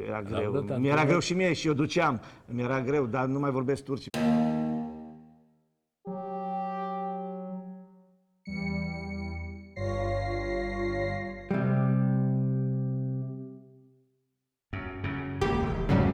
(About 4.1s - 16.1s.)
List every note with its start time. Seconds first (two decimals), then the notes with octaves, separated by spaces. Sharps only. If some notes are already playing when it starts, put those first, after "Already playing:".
4.14 D#2
6.07 F#3 G4
8.45 E2 G3 C#7
9.76 G1 G2 F4 C#5 A#6 C7
11.51 C3 G3
14.73 F#2
15.04 F#2 C#3
15.41 D#1 C#2 A#3 G4
15.63 E1
15.89 F2 G#2 C#3 F#3 G3 A3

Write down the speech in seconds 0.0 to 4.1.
Era greu. dat Mi-era antrenor. greu și mie și eu duceam. Mi-era greu, dar nu mai vorbesc turcii.